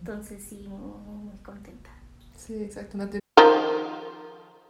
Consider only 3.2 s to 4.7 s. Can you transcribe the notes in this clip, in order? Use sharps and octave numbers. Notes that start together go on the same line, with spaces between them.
D#3 F3 A#4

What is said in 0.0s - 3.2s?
Entonces sí, muy, muy, contenta. Sí, exactamente.